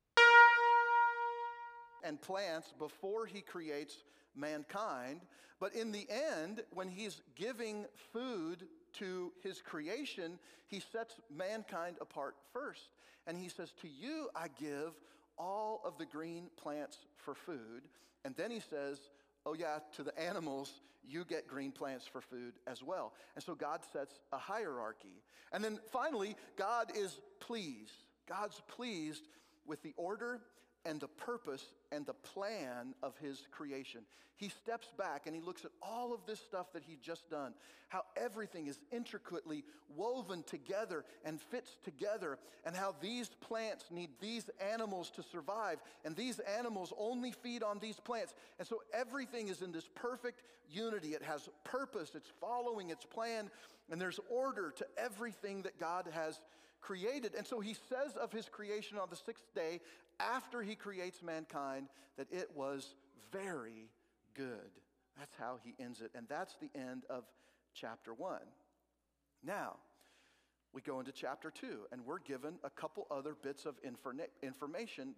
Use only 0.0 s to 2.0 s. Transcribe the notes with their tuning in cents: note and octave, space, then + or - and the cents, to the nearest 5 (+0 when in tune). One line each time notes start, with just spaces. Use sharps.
A#4 +25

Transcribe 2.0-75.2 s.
and plants before he creates mankind. But in the end, when he's giving food to his creation, he sets mankind apart first. And he says, To you I give all of the green plants for food. And then he says, Oh, yeah, to the animals, you get green plants for food as well. And so God sets a hierarchy. And then finally, God is pleased. God's pleased with the order and the purpose and the plan of his creation. He steps back and he looks at all of this stuff that he's just done, how everything is intricately woven together and fits together, and how these plants need these animals to survive, and these animals only feed on these plants. And so everything is in this perfect unity. It has purpose, it's following its plan, and there's order to everything that God has created. And so he says of his creation on the sixth day, after he creates mankind, that it was very good. That's how he ends it. And that's the end of chapter one. Now, we go into chapter two, and we're given a couple other bits of informa- information